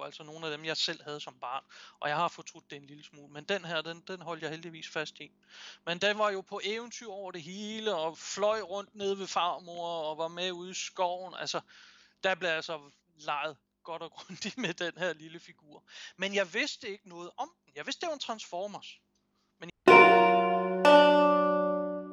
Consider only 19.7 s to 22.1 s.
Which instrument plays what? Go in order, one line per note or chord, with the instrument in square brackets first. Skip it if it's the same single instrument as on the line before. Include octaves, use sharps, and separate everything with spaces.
[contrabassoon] F#3 [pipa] F4 [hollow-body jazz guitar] F#4 A#4
[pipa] D4